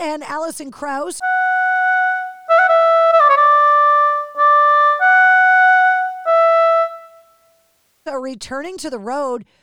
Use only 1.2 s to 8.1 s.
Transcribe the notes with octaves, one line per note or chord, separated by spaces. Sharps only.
F#5
E5
F#5
E5
E5
D5
C#5
D5
D5
F#5
E5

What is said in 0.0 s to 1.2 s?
and Alison Krauss